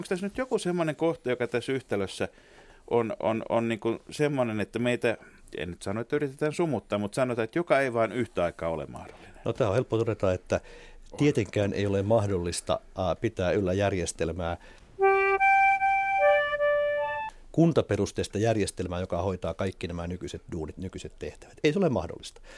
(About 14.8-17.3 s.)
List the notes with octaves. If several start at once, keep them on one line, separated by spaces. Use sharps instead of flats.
G4
G5
G5
D5
D5
A5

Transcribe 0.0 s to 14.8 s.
Onko tässä nyt joku semmoinen kohta, joka tässä yhtälössä on, on, on niin kuin semmoinen, että meitä, en nyt sano, että yritetään sumuttaa, mutta sanotaan, että joka ei vaan yhtä aikaa ole mahdollinen. No tämä on helppo todeta, että tietenkään ei ole mahdollista pitää yllä järjestelmää,